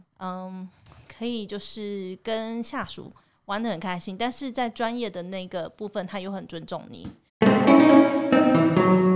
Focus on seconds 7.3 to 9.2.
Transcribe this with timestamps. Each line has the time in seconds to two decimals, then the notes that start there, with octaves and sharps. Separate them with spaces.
7.42 A3
7.46 G#3 C4
7.67 C#4 E4
7.80 D#4
7.89 C#4 E4
8.32 C4 D#4
8.55 E3
8.77 F#3